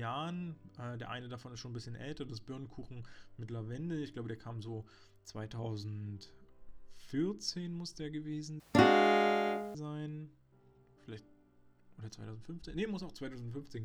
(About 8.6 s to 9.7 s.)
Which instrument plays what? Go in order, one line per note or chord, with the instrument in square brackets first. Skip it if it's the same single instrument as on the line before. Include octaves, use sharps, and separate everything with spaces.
[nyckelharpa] G#3 F5 [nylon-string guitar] D4 F#4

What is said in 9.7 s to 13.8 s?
sein. Vielleicht oder 2015. Ne, muss auch 2015